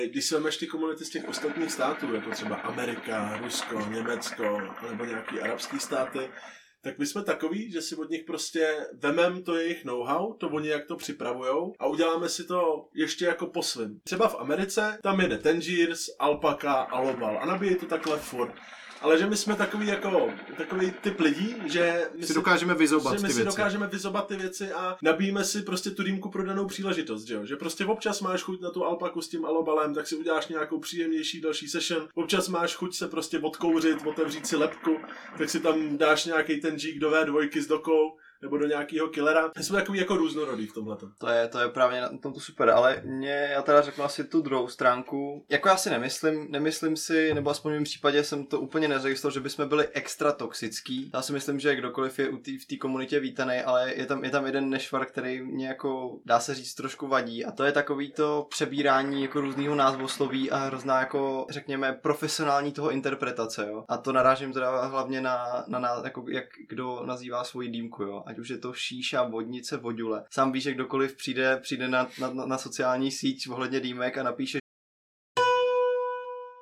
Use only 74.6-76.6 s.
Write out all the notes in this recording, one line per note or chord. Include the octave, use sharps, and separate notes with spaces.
B4